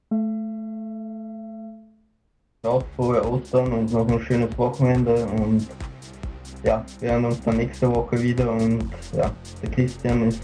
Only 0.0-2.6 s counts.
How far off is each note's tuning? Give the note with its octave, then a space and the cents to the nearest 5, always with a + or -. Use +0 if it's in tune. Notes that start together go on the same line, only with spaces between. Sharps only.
A3 -15 E5 +40